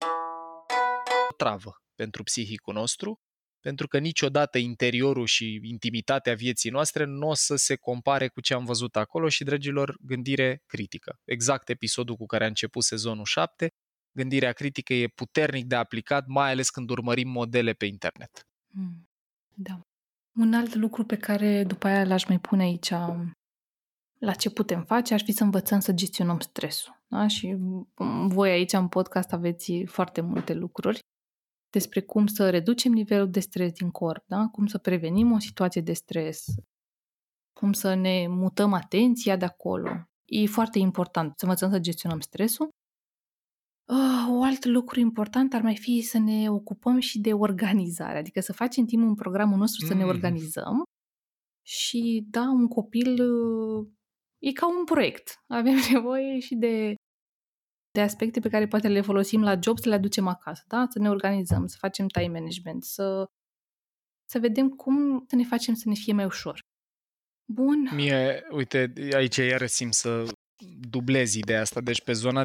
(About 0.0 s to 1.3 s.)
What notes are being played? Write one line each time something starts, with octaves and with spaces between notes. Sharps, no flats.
E3
B3 B4
B3 B4